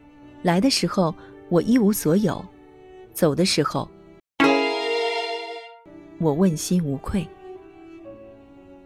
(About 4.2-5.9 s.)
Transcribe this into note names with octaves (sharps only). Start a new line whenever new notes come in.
C#4 E4 G#4 A#4 F5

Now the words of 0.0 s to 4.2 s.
来的时候，我一无所有；走的时候，